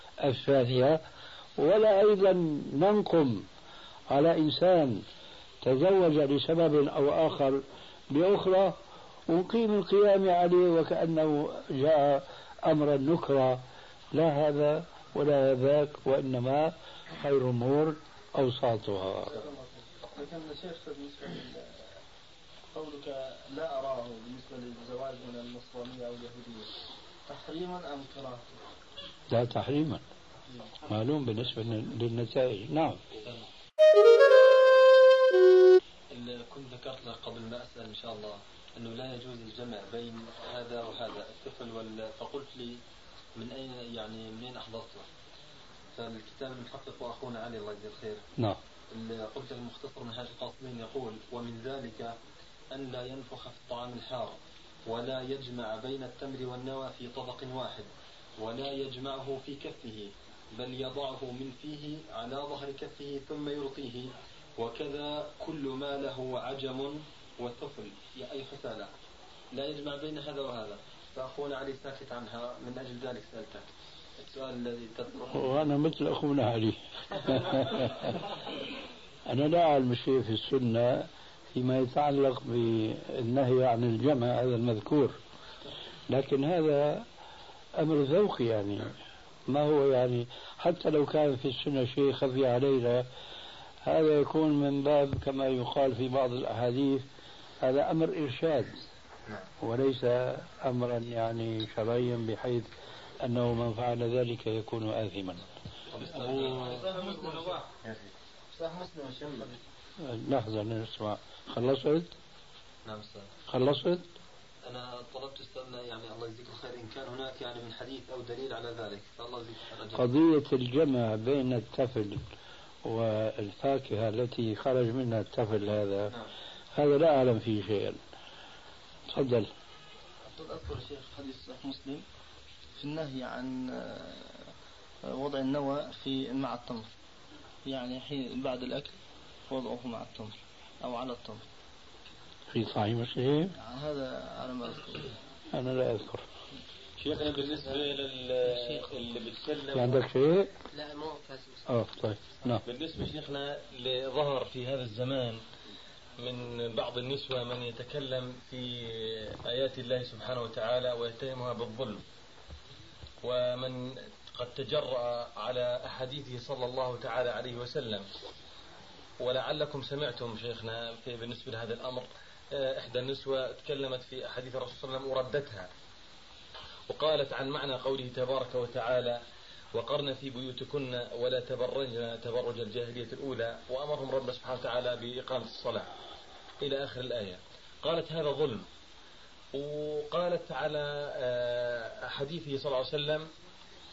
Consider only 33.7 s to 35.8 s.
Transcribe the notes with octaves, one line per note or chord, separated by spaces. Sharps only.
D#5
G#4
A#4
C#5
C5
F#4